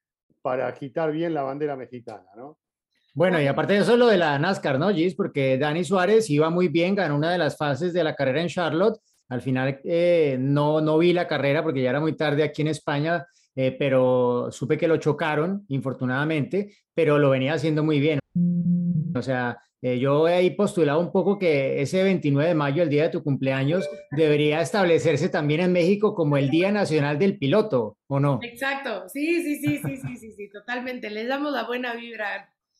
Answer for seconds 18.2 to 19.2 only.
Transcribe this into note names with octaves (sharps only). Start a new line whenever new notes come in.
F3
F3
D#3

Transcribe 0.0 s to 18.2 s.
para agitar bien la bandera mexicana, ¿no? Bueno, y aparte de eso, lo de la NASCAR, ¿no, Gis? Porque Dani Suárez iba muy bien, ganó una de las fases de la carrera en Charlotte. Al final eh, no, no vi la carrera porque ya era muy tarde aquí en España, eh, pero supe que lo chocaron, infortunadamente, pero lo venía haciendo muy bien.